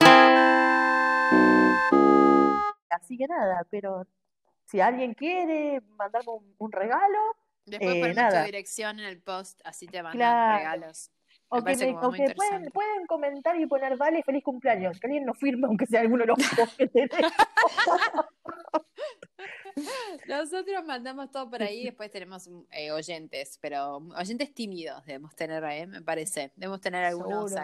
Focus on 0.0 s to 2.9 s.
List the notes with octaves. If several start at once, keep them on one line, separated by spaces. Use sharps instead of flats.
C4 E4 G#4 A#4 G#5
C5 A5
B1
C#2 G#4